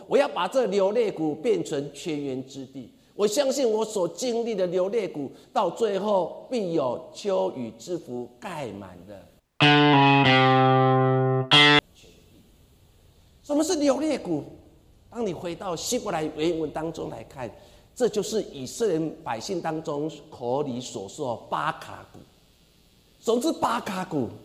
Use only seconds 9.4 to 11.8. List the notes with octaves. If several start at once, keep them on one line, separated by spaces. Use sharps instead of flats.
D3
C#3
C3
D3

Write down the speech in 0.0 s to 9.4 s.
我要把这流泪谷变成泉源之地。我相信我所经历的流裂谷，到最后必有秋雨之福盖满的